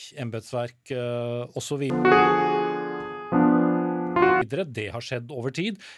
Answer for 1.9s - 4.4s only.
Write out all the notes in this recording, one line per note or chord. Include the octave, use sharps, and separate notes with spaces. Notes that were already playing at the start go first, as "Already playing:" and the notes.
Already playing: D3 F3 B3 D4
F#4
G#4
F3 B3 D4
F4
F#4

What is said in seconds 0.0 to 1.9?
embetsverk uh, osv.?